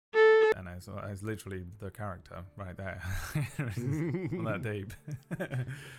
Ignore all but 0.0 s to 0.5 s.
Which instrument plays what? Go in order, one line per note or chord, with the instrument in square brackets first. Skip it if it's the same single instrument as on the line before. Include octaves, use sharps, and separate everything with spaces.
[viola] A4